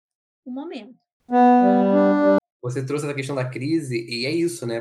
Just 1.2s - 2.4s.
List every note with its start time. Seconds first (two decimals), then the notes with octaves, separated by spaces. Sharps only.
1.31 B3
1.62 G3
1.92 D4
2.23 G3